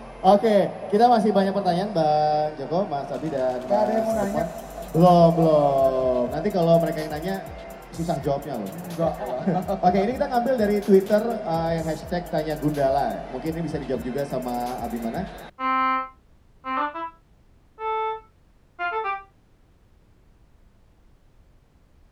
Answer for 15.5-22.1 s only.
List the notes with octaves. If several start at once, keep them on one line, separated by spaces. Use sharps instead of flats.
C4
C4
D4
E4
A4
F4
A4
G4